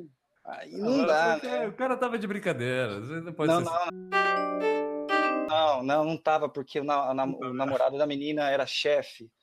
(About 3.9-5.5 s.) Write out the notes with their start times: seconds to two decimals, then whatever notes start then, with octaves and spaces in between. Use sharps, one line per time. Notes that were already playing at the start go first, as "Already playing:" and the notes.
Already playing: F#3 F#4
4.12 G4 D#5
4.20 D5
4.28 C5
4.36 D4 D5
4.61 A4
5.09 D#4 G4 D#5
5.25 C4 C5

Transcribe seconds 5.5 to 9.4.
não, não, não tava, porque o, na, o namorado da menina era chefe.